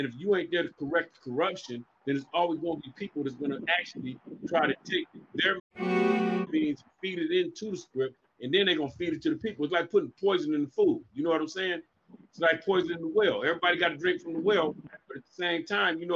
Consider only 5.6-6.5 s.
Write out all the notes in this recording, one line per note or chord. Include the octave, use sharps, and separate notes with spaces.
F#3 A3 B3 F#4 G4